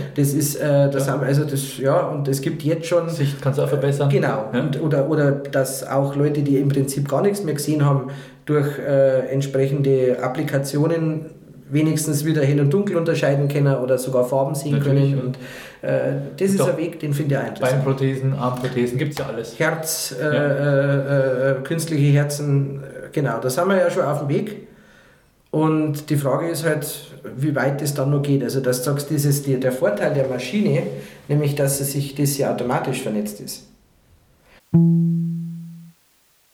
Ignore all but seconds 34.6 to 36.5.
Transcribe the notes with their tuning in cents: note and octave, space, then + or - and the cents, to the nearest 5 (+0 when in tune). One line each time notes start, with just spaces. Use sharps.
E3 +25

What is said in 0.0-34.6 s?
Das ist, äh, das haben, also das, ja, und es gibt jetzt schon. Sicht kannst du auch verbessern. Genau. Ja. Und, oder, oder dass auch Leute, die im Prinzip gar nichts mehr gesehen haben, durch äh, entsprechende Applikationen wenigstens wieder hell und dunkel unterscheiden können oder sogar Farben sehen Natürlich, können. Und äh, das ist Doch. ein Weg, den finde ich auch interessant. Beinprothesen, Armprothesen, gibt es ja alles. Herz, äh, Ja. äh, äh, künstliche Herzen, äh, genau, da sind wir ja schon auf dem Weg. Und die Frage ist halt, wie weit es dann noch geht. Also, dass du sagst, dieses, die, der Vorteil der Maschine, nämlich, dass sie sich das ja automatisch vernetzt ist.